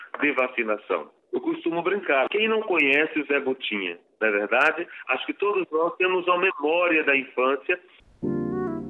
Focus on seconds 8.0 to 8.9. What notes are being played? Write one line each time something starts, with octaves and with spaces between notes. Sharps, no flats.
F2 D3 G3 A#3 F4
F#4
E4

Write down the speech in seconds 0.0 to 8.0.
de vacinação eu costumo brincar. Quem não conhece o Zé Gotinha, não é verdade? Acho que todos nós temos a memória da infância